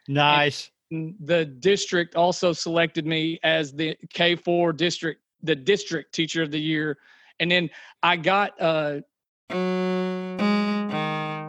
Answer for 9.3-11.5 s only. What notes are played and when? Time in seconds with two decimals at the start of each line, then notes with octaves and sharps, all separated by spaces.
9.49 F#3
10.38 G#3
10.90 D#3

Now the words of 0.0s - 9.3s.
Nice the district also selected me as the K4 district, the district teacher of the year. And then I got, uh,